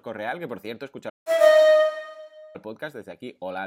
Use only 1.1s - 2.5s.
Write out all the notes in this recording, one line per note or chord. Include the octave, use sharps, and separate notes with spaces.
E5
D#5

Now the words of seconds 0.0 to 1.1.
Correal, que por cierto escucha